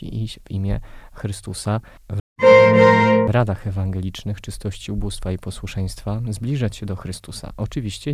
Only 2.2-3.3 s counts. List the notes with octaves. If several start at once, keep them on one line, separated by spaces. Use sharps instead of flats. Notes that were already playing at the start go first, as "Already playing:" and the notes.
A2 F3 A3 A#4 C5
A#4 C5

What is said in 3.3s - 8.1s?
radach ewangelicznych czystości ubóstwa i posłuszeństwa zbliżać się do Chrystusa. Oczywiście